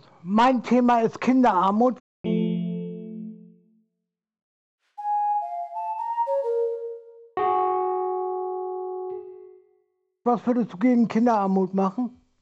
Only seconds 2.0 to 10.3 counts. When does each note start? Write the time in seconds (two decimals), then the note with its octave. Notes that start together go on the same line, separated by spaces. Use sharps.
2.24 F3 A3
4.98 G#5
5.41 F5
5.75 A5
5.98 A#5
6.27 C#5
6.44 A#4
7.37 F#4 G#4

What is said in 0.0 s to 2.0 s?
mein Thema ist Kinderarmut.